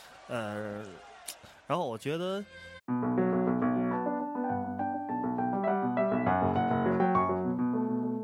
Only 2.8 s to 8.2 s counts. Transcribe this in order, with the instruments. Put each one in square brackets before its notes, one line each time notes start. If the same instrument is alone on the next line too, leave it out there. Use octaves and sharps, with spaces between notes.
[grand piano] B2
B1
F#3
B1
B1
B1
F#3
B3 A5
D4
D4
B3
G5
G2 F#5
B3
D4 G5
D4
B1 A5
B1
B1 G5
G3
E5
G3 F#5
B2
G3 E5
B1
F#2 F#5
F#1
F#1 F#5
F#1
F#3
F#3 G5
F#2 C#6
F#3
B2
B2
A3
B2
A3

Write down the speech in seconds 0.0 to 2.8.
呃，然后我觉得